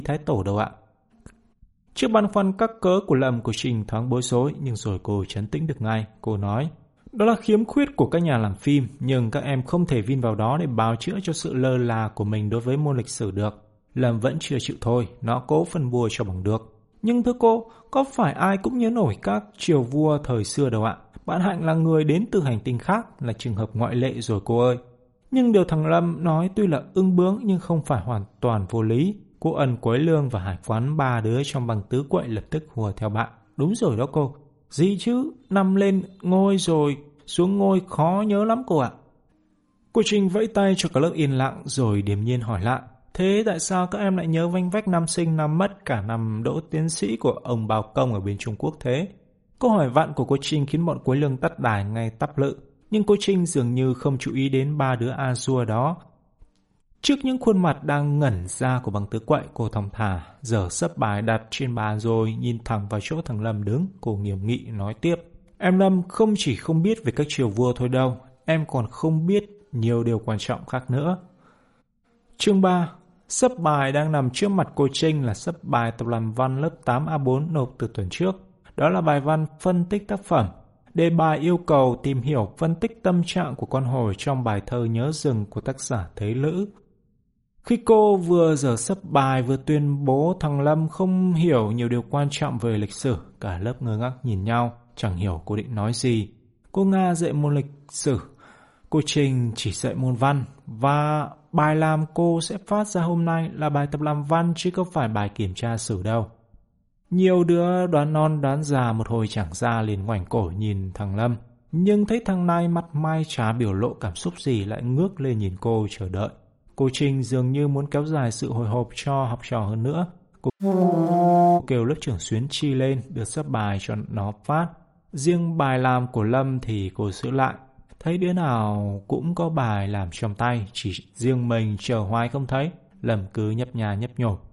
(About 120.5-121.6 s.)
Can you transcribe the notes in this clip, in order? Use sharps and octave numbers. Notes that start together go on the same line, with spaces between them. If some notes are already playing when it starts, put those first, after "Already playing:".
G3
F#3
F3
E3
F3